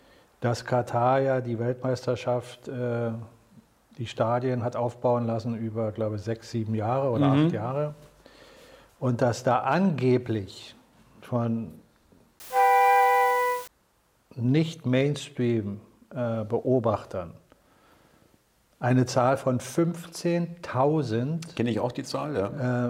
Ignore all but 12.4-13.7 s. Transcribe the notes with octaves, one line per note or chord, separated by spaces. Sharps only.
B4 G5